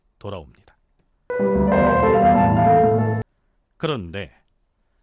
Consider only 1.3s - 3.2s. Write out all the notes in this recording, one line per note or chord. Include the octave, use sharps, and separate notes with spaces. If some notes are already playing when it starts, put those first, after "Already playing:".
Already playing: B4
G3
D2
D5
E2 C5
B2 C5
G3 A4
F5
E2
F5
A2 A5
E3
F5
A3
A2
A3 A4